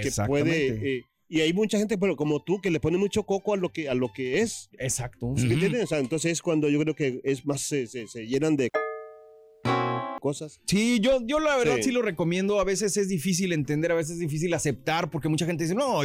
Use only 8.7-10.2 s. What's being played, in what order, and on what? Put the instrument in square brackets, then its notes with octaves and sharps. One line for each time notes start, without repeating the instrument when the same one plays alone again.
[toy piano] A4 D#5 F#5
[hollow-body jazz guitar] B2 A#3 F#4 [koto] C4 C#4 E4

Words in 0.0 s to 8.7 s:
que puede... eh, Y hay mucha gente, pero como tú, que le pone mucho coco a lo que, a lo que es. Exacto. ¿Me entiendes? O sea, entonces es cuando yo creo que es más, se, se- se llenan de